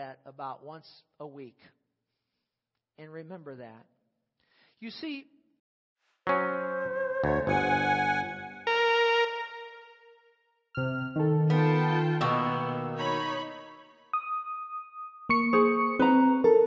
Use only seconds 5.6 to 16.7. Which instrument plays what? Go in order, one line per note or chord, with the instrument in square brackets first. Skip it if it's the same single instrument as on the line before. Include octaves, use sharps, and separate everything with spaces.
[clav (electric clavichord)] F#3 C#4 [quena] C5
[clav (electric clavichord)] D2 [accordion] C#5
[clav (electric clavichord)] G1 [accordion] F#5 G#5
[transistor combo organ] A#4
[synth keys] C3 F6
D#3 A4
[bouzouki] B3 [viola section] F4 G5 A5
[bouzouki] B2 D#3 A#3 [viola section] B3 [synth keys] E6
[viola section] D#4 C#5 B5
[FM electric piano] D#6
A#3 C#6 C#7
[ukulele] G#4 C5
[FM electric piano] C4 [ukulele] B4 A#5
[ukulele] A4 [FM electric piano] A#4